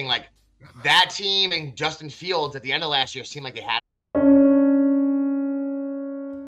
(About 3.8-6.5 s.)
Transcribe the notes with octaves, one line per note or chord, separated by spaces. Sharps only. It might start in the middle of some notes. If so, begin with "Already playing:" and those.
C#4 D4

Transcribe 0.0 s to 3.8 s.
Like that team and Justin Fields at the end of last year seemed like they had